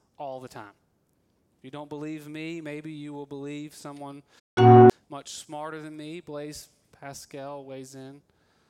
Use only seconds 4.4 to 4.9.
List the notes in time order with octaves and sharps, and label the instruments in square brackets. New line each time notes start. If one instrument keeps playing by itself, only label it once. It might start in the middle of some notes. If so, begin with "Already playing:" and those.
[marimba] A#2 A#3 C#4 F#4 F#5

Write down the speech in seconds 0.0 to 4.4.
all the time. If you don't believe me, maybe you will believe someone